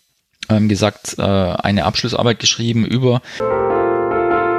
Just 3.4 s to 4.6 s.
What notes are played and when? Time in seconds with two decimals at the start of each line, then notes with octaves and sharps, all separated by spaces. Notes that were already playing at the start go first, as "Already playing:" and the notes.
Already playing: C2 A#2 A3 A4 C5
3.50 G4 A#4
3.70 F4 A4
4.11 F4 A4
4.31 F4 A4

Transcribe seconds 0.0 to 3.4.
ähm, gesagt, äh, eine Abschlussarbeit geschrieben über